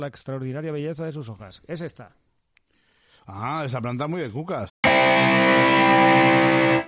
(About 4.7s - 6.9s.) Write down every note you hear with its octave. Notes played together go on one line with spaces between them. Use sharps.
C4 E4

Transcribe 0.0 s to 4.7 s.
la extraordinaria belleza de sus hojas. Es esta. Ah, esa planta muy de cucas.